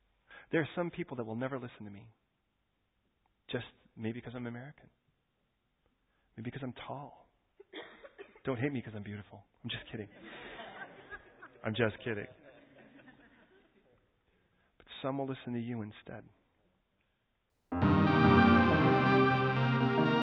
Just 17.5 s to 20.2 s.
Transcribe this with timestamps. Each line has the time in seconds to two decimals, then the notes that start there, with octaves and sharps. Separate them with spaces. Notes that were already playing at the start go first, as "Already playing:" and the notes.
17.72 F2
17.82 G2 D#3
18.06 C3 G4
18.15 A#2
18.24 G2
18.31 F2 A#2
18.56 C4
18.71 D#3
18.81 C3 G3
19.06 G4
19.31 C3
19.56 A#3
19.80 C3 A#3
19.98 D#3
20.05 A#4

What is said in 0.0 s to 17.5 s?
There are some people that will never listen to me. Just maybe because I'm American. Maybe because I'm tall. Don't hate me because I'm beautiful. I'm just kidding. I'm just kidding. But some will listen to you instead.